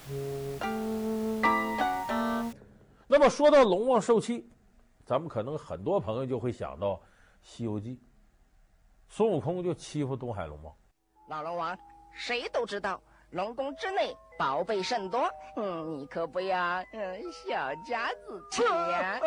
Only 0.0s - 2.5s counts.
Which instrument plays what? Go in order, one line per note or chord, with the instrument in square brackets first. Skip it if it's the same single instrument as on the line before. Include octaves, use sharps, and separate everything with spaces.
[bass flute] C#3
[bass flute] A3 [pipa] G4 F5
[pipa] C4 E4 [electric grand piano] A#5 D6 B6
[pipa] C#4 F#4 F#5
[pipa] G3 A3 [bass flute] A#3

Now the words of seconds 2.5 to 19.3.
那么说到龙王受气，咱们可能很多朋友就会想到《西游记》，孙悟空就欺负东海龙王。老龙王，谁都知道。龙宫之内宝贝甚多，嗯，你可不要嗯小家子气呀！